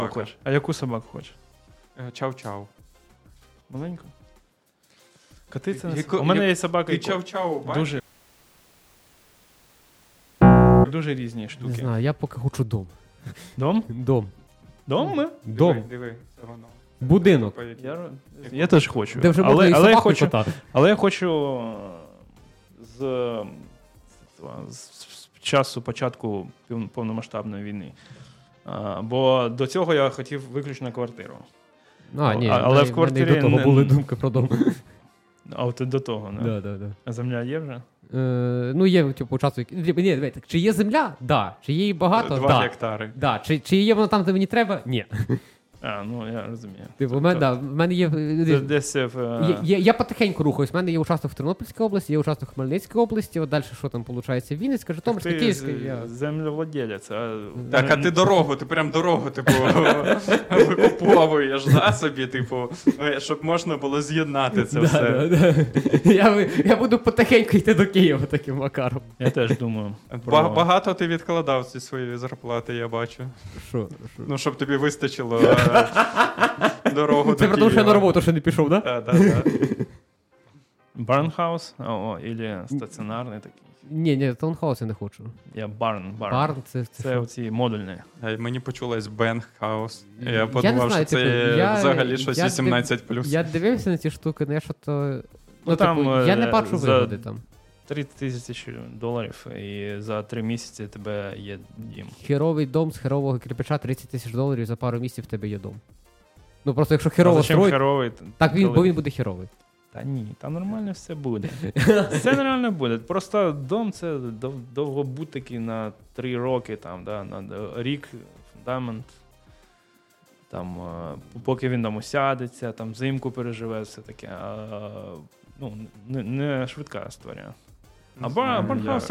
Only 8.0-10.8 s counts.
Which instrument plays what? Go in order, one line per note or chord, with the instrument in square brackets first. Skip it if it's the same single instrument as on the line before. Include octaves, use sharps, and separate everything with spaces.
[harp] B1